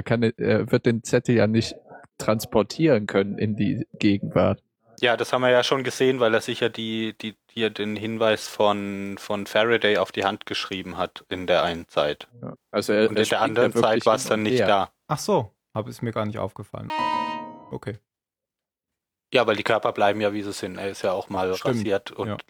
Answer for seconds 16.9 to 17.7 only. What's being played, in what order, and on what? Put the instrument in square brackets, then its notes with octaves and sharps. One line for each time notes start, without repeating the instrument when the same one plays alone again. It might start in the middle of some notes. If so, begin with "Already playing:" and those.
Already playing: [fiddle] D#4
[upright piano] B5
B5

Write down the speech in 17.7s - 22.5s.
Okay. Ja, weil die Körper bleiben ja wie sie sind. Er ist ja auch mal Stimmt, rasiert und ja.